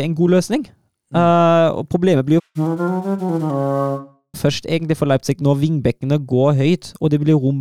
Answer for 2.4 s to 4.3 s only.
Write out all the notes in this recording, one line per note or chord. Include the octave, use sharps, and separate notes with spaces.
D#3
E3
F3
F#3
G3
F#3
E3
D#3
C#3